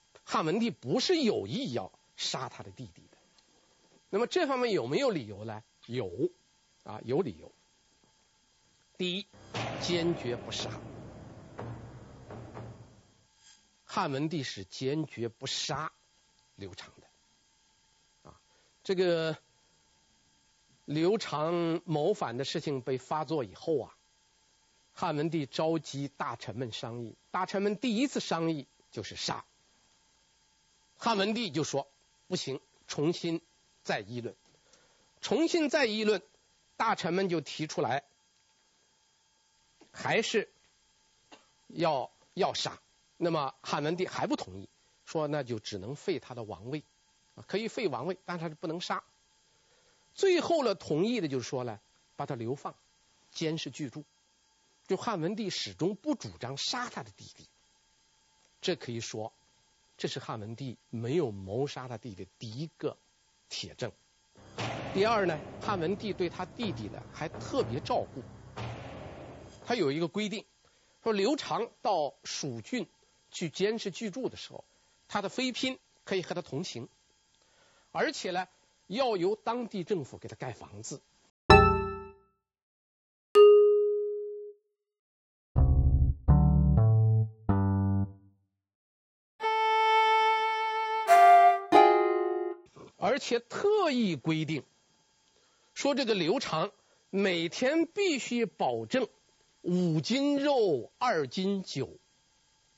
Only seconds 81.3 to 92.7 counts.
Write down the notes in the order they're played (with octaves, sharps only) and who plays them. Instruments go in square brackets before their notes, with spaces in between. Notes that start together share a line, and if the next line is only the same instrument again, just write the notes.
[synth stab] B1 F2 G#3 G4 A5 E6
[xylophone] G#4
[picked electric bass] D#1 C2
C#2 D3 F#3
A2
G2
[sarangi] A4
[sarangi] G4 [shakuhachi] F5
[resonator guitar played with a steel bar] F4 F#4 G#4 D#5 G5